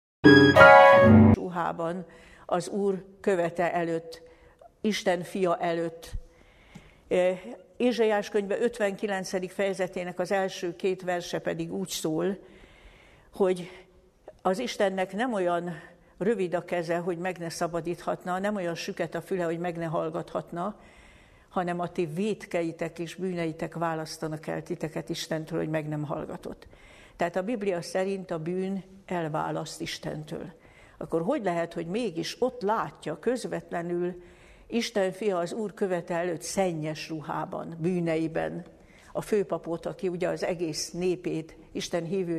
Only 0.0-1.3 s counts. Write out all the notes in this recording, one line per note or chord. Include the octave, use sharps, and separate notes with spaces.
G2 C#3 G#6
C#5 D#5 F#5 G#5 B5 F6
D2 G2 B2